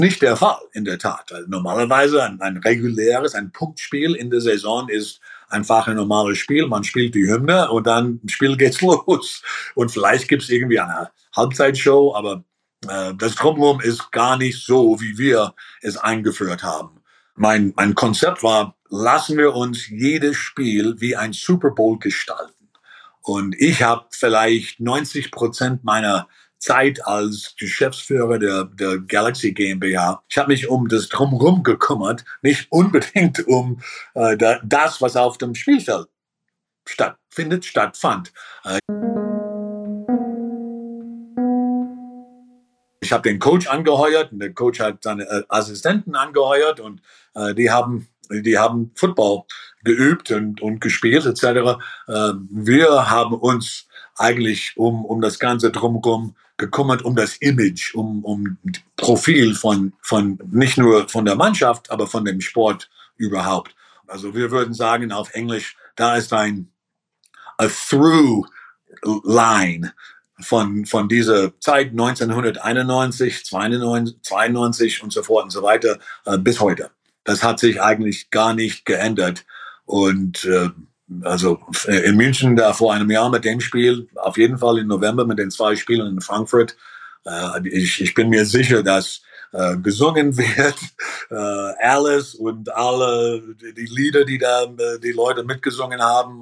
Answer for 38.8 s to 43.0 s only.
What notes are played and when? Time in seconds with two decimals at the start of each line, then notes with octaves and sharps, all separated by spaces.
38.89 G#3
39.02 A#3
39.16 G#3
40.09 B3
40.13 A#3
41.37 B3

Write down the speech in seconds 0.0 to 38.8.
nicht der Fall, in der Tat. Also normalerweise ein, ein reguläres, ein Punktspiel in der Saison ist einfach ein normales Spiel. Man spielt die Hymne und dann Spiel geht's los. Und vielleicht gibt's irgendwie eine Halbzeitshow, aber äh, das Drumherum ist gar nicht so, wie wir es eingeführt haben. Mein, mein Konzept war, lassen wir uns jedes Spiel wie ein Super Bowl gestalten. Und ich habe vielleicht 90 Prozent meiner Zeit als Geschäftsführer der, der Galaxy GmbH. Ich habe mich um das Drumherum gekümmert, nicht unbedingt um äh, das, was auf dem Spielfeld stattfindet, stattfand. Äh,